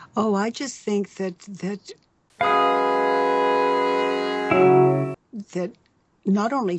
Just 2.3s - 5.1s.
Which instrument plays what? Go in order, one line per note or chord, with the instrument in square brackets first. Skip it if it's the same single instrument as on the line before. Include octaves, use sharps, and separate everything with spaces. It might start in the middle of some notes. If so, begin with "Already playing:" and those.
[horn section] F#2 G#3 G#4 [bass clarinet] B4 [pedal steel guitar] F5 D#6
[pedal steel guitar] C#3 E4 [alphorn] F#3